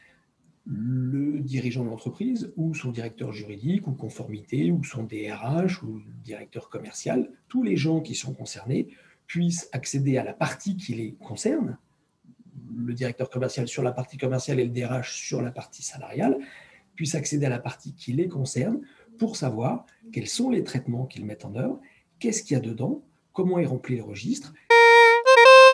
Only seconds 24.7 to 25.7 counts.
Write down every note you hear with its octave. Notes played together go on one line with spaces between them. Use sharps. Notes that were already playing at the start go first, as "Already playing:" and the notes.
Already playing: A#4
C5
A#4
C5